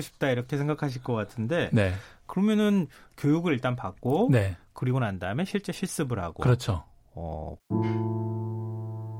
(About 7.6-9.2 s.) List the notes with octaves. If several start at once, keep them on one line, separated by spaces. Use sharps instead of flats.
A2 F3 A3 E4